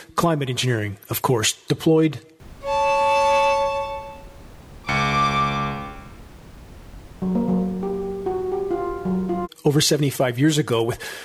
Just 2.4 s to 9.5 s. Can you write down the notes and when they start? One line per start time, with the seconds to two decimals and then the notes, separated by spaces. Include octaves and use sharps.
2.63 C#5 A5
4.89 C#2 D6 C#7
7.22 F#3
7.35 A#3
7.48 F#3
7.83 G4
8.26 F#4
8.52 G4
8.71 F4
9.05 F#3
9.29 F4